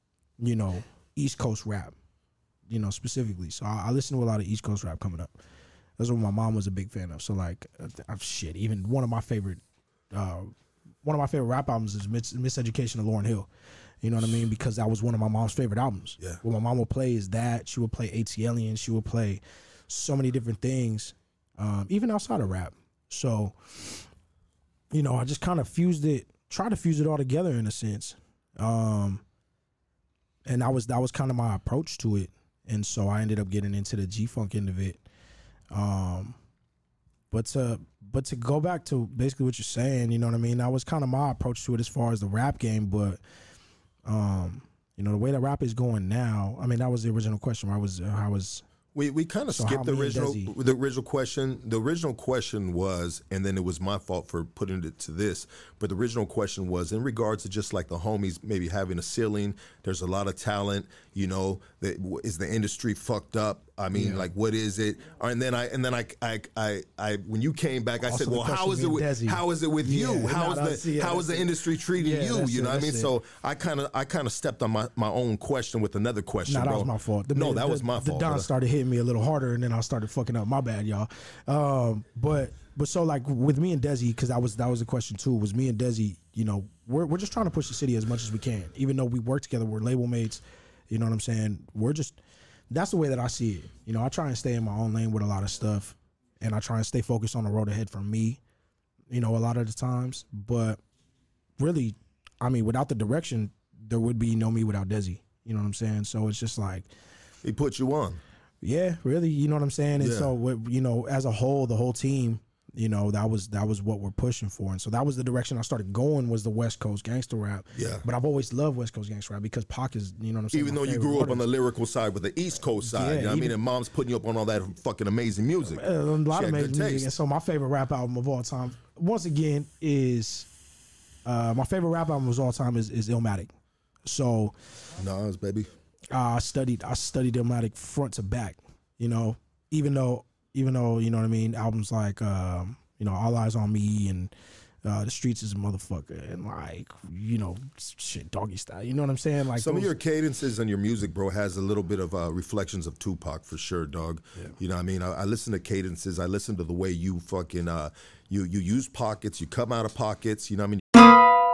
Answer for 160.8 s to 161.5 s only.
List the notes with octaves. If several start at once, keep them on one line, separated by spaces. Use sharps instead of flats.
A#3 B4 F5 B5 D#6